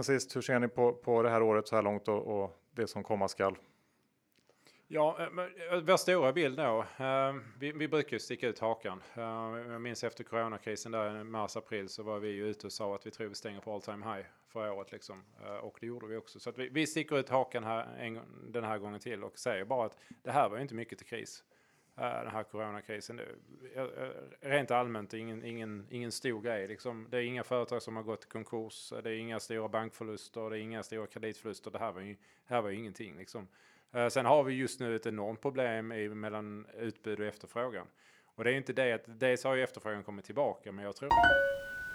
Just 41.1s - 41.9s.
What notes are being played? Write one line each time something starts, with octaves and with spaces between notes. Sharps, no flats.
A#5
F5
F#6
C#5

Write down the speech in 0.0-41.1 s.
sist? Hur ser ni på, på det här året så här långt och, och det som komma skall? Ja, eh, eh, vår stora bild då. Eh, vi, vi brukar ju sticka ut hakan. Jag minns efter coronakrisen där i mars-april så var vi ju ute och sa att vi tror vi stänger på all time high för året liksom. Och det gjorde vi också. Så att vi, vi sticker ut hakan här en, den här gången till och säger bara att det här var ju inte mycket till kris. Den här coronakrisen. Rent allmänt ingen, ingen, ingen stor grej. Liksom, det är inga företag som har gått i konkurs. Det är inga stora bankförluster. Det är inga stora kreditförluster. Det här var ju, här var ju ingenting. Liksom. Eh, sen har vi just nu ett enormt problem i, mellan utbud och efterfrågan. Och det är inte det att dels har ju efterfrågan kommit tillbaka men jag tror